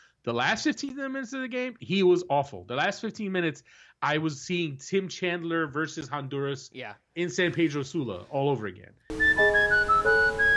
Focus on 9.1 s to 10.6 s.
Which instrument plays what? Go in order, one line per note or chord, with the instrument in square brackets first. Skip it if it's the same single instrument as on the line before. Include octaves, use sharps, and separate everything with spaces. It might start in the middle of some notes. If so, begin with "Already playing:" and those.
Already playing: [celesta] D#4 A4
[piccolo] A6
[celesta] G#4 D#5 G#5 B5 [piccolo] A6
[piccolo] G#6
F#6
E6
[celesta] A4 C#5 G#5 B5 [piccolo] F#6
[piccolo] G#6